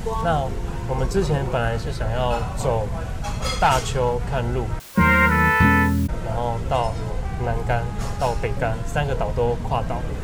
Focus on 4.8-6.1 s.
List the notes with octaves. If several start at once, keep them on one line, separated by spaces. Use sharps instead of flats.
D#2 D#3 F#3 A3 A#4 C5
A4 B4
E2 B2 G#3 C#4